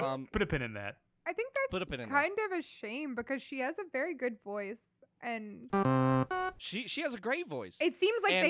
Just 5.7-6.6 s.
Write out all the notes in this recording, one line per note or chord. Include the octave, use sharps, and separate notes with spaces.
G3
C3
F#4